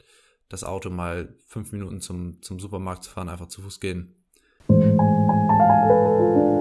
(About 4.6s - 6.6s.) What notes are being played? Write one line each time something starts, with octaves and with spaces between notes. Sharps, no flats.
A1 G#2 E3 C5
G#5
G#5
A5
F5
G#5
A4
B4
A4
F4
D4